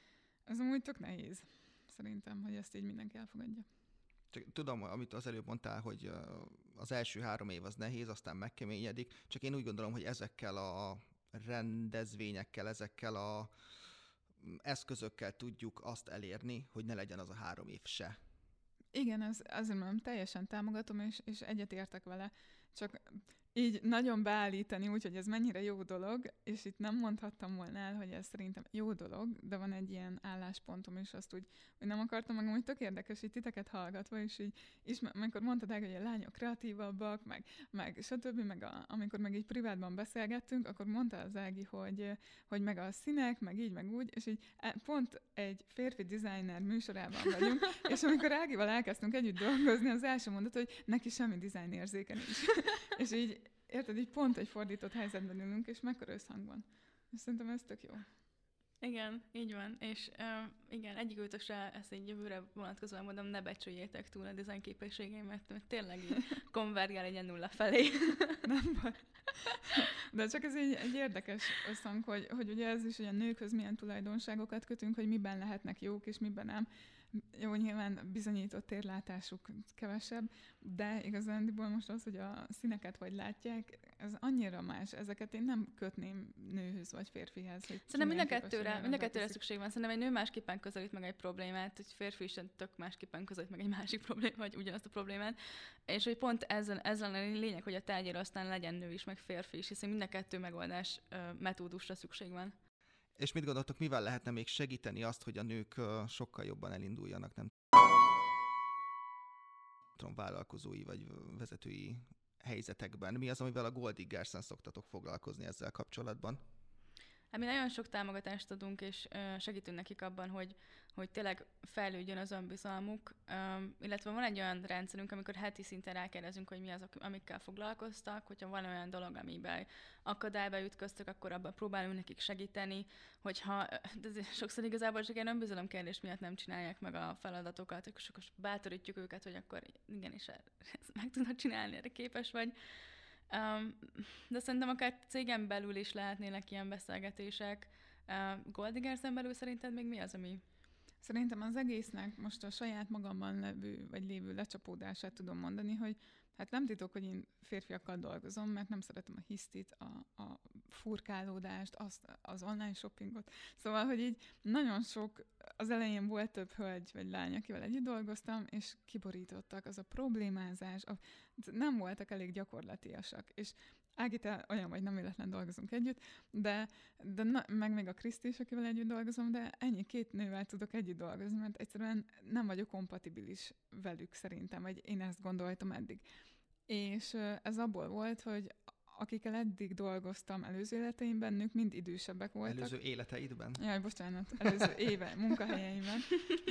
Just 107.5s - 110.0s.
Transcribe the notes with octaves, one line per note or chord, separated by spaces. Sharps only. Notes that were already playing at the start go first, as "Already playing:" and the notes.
B5 C#6